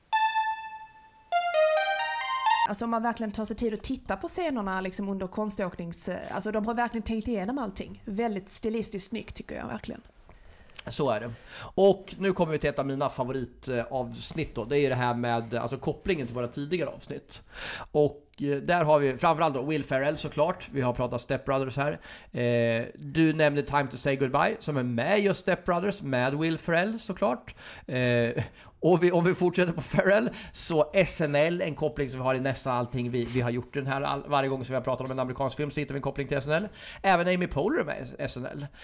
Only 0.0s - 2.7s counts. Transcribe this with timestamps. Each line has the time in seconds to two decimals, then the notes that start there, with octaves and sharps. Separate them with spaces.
0.13 A5
1.32 F5
1.54 D#5
1.77 G5
1.99 A#5
2.21 C6
2.46 A5
2.51 A#5